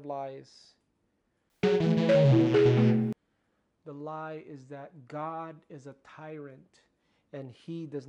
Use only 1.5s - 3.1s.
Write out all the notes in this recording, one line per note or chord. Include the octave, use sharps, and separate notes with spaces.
F#3 G#4
E3
A3
E3
C#5
D#3
C#3
B2 E4
G#4
B2
A3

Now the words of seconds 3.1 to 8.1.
The lie is that God is a tyrant and he does